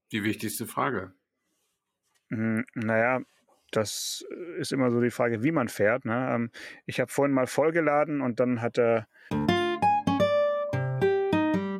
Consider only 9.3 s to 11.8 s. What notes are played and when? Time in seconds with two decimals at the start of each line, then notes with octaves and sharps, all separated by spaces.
9.31 D2
9.48 F4
9.82 G#5
10.07 C#4
10.20 D5
10.73 C3
11.01 G4
11.33 D#4
11.54 G3